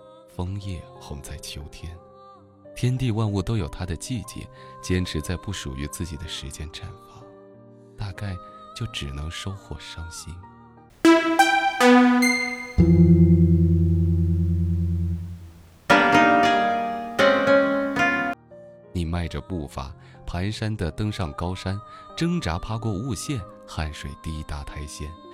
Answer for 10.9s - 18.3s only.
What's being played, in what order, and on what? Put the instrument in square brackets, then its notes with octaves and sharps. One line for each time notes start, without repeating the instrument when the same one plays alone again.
[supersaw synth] E4
G5
B3
C7
[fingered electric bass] F2 E3 F3
[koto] G3 A#3 B3 D4 A#4 B4
A#3 D#4
G#4 D5
G#3 C4 C#4 D5 F#5
C#4
B3 F4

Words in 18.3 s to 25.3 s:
你迈着步伐，蹒跚地登上高山，挣扎爬过雾线，汗水滴答苔藓，